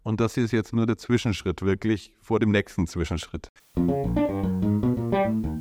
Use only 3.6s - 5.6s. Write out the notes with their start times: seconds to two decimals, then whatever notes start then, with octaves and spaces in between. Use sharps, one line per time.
3.77 F2
3.88 C#3
4.04 A#1
4.16 D4
4.29 G2
4.43 F#2
4.62 G#2
4.83 B2
4.97 A#2
5.12 G3
5.25 A2
5.44 D#2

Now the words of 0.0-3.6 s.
Und das ist jetzt nur der Zwischenschritt wirklich vor dem nächsten Zwischenschritt.